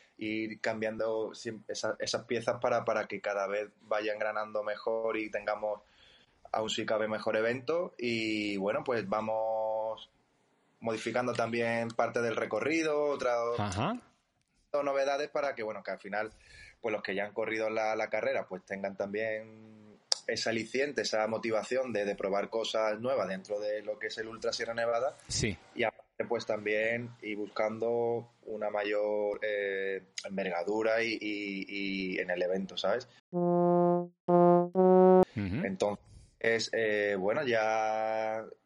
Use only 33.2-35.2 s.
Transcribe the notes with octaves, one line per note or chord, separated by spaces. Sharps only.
F3
F3
F#3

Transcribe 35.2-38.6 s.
Entonces, eh, bueno, ya